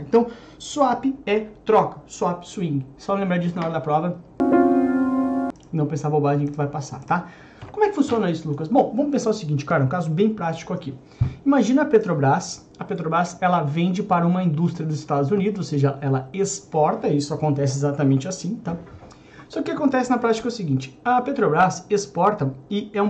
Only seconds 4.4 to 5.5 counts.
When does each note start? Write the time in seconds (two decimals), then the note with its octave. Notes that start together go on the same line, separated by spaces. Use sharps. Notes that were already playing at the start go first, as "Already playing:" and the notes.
Already playing: C4 C#4 D#4 F4 F#4
4.52 C#4 F4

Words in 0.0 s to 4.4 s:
Então, swap é troca, swap swing. Só lembrar disso na hora da prova,